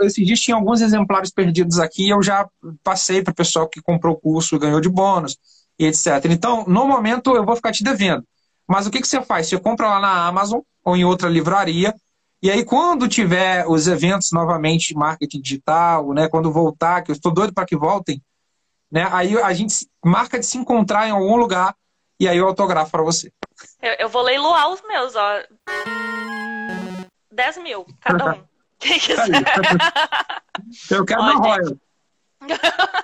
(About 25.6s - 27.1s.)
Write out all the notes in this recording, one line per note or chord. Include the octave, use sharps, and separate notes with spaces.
F#4 G#4 D5 C6
A3 A#4 C6
G#5
F#3